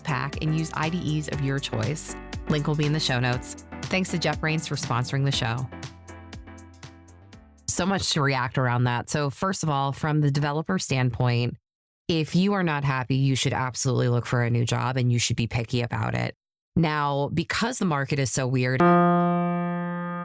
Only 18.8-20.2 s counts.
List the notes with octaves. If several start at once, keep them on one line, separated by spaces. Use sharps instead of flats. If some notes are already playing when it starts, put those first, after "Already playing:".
Already playing: F3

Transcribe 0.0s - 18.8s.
Pack and use IDEs of your choice. Link will be in the show notes. Thanks to JetBrains for sponsoring the show. So much to react around that. So, first of all, from the developer standpoint, if you are not happy, you should absolutely look for a new job and you should be picky about it. Now, because the market is so weird